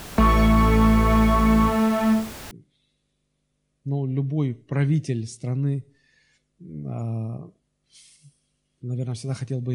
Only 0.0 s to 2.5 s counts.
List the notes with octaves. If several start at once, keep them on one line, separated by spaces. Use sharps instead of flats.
A1 A3 C#6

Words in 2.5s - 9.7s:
ну, любой правитель страны, э, наверное, всегда хотел бы